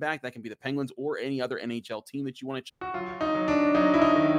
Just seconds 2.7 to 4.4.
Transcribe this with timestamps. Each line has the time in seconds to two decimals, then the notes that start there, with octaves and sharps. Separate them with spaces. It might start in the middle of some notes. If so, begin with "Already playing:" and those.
2.81 F#4
2.94 F#3 F4
3.21 D#4
3.35 F#3
3.48 D4
3.74 F#3 D#4
3.94 E4
4.02 D#4
4.16 D#3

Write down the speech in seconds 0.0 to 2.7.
back, that can be the Penguins or any other NHL team that you want to